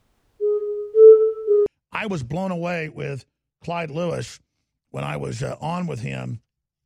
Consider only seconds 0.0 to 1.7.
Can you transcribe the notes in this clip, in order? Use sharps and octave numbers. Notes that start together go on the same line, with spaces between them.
G#4
A4
G#4